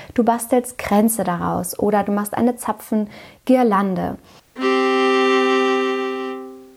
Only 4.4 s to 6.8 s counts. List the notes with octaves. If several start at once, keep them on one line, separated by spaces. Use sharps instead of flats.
C4 G4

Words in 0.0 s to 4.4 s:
du bastelst Kränze daraus oder du machst eine Zapfengirlande.